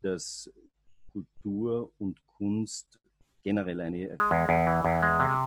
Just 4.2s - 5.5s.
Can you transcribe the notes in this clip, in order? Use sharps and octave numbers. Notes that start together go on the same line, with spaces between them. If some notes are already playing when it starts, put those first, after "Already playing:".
Already playing: G#3
E2
E2
E3
E2
G#3
C3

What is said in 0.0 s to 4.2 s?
dass Kultur und Kunst generell eine